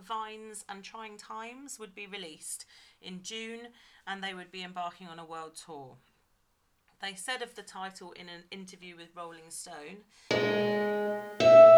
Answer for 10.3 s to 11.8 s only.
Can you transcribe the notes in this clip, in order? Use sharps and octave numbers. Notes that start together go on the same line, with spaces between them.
G#3
E5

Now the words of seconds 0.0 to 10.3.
Vines, and Trying Times, would be released in June and they would be embarking on a world tour. They said of the title in an interview with Rolling Stone